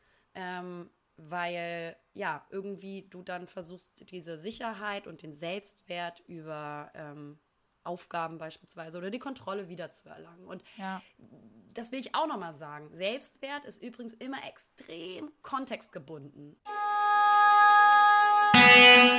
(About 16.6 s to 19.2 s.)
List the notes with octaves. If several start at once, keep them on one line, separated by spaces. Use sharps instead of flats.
G#4
B3